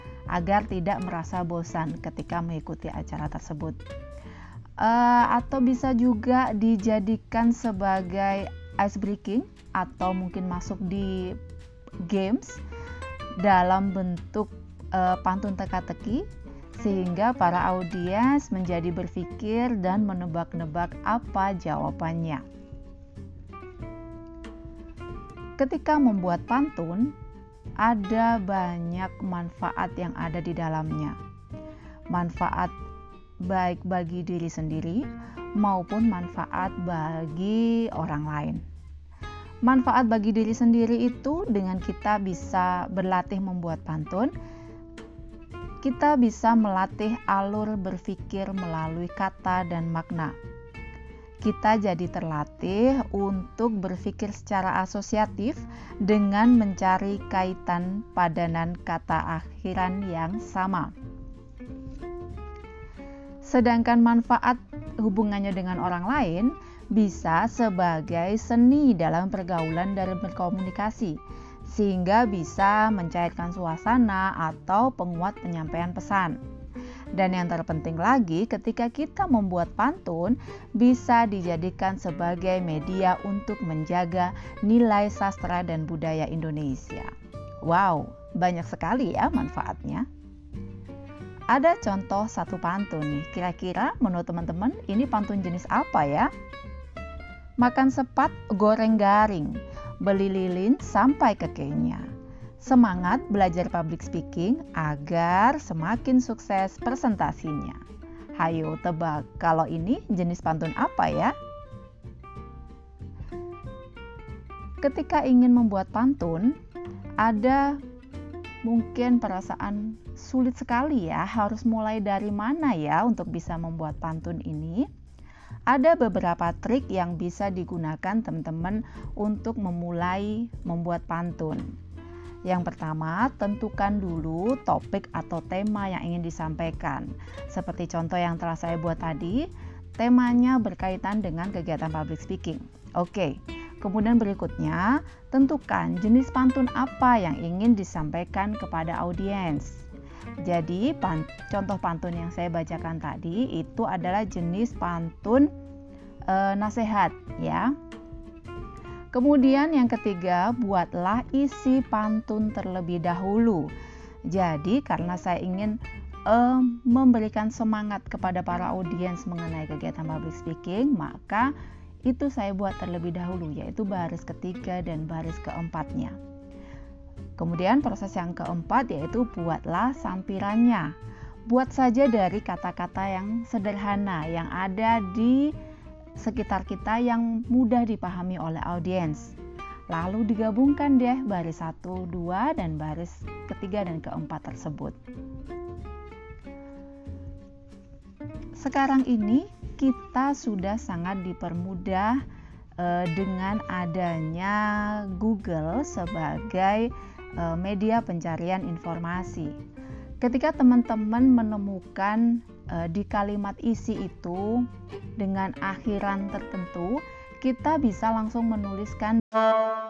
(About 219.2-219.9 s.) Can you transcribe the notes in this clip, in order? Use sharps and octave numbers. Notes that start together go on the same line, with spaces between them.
A3